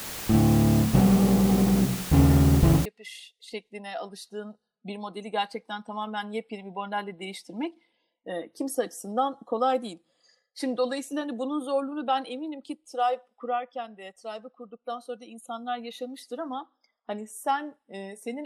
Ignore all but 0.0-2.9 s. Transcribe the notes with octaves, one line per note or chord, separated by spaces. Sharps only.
D2 A2
A#1 C3 F#3 G3
D#2 C#3
G1 C#2 E3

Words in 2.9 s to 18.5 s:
yapış şekline alıştığın bir modeli gerçekten tamamen yepyeni bir modelle değiştirmek e, kimse açısından kolay değil. Şimdi dolayısıyla hani bunun zorluğunu ben eminim ki Tribe kurarken de, Tribe'ı kurduktan sonra da insanlar yaşamıştır ama Hani sen senin